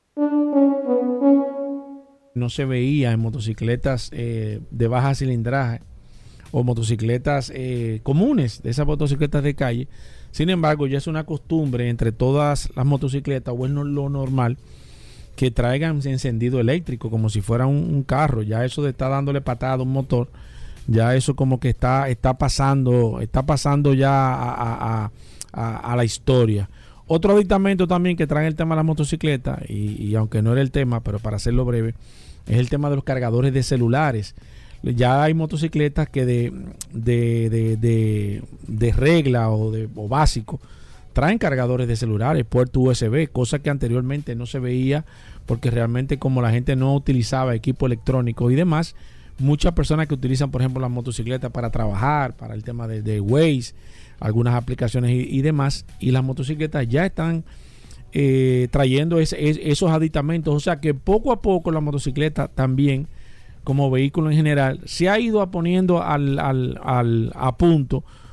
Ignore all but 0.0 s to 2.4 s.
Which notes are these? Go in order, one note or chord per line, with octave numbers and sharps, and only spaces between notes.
D4
C#4
B3
C#4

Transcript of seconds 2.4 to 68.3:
no se veía en motocicletas eh, de baja cilindraje o motocicletas eh, comunes, de esas motocicletas de calle. Sin embargo, ya es una costumbre entre todas las motocicletas, o es lo normal, que traigan encendido eléctrico, como si fuera un, carro. Ya eso de estar dándole patada a un motor, ya eso como que está, está pasando, está pasando ya a la historia. Otro aditamento también que trae el tema de la motocicleta, y, aunque no era el tema, pero para hacerlo breve, es el tema de los cargadores de celulares. Ya hay motocicletas que de, de, de, regla o, de, o básico traen cargadores de celulares, puerto USB, cosa que anteriormente no se veía porque realmente como la gente no utilizaba equipo electrónico y demás, muchas personas que utilizan por ejemplo las motocicletas para trabajar, para el tema de, de Waze, algunas aplicaciones y, demás, y las motocicletas ya están eh, trayendo esos aditamentos, o sea que poco a poco la motocicleta también, como vehículo en general, se ha ido poniendo al, al, a punto